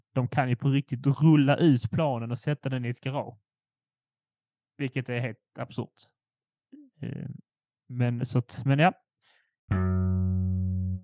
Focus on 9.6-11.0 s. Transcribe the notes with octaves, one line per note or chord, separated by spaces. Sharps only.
F#2